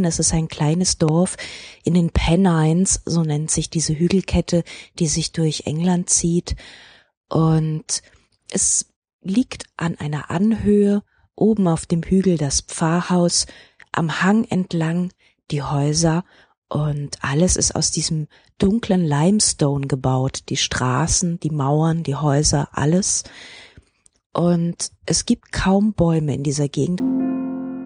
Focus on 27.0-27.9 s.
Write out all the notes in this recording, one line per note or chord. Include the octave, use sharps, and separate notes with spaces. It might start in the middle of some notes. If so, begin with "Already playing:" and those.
Already playing: C2 C3 F3 A3
F4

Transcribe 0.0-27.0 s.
Es ist ein kleines Dorf in den Pennines, so nennt sich diese Hügelkette, die sich durch England zieht. Und es liegt an einer Anhöhe, oben auf dem Hügel das Pfarrhaus, am Hang entlang die Häuser und alles ist aus diesem dunklen Limestone gebaut. Die Straßen, die Mauern, die Häuser, alles. Und es gibt kaum Bäume in dieser Gegend.